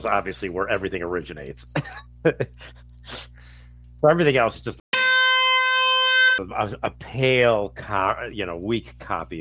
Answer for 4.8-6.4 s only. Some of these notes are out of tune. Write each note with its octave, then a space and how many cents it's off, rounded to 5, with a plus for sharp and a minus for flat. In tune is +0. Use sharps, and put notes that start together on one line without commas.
C5 -25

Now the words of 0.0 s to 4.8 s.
is obviously where everything originates. so everything else is just